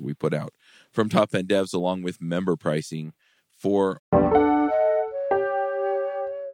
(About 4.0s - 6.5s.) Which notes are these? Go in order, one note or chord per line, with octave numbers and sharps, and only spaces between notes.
A#1 E2 D3 G3
D4 A4 F#5
D#5
C#5
G4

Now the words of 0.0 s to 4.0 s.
we put out from Top End Devs, along with member pricing for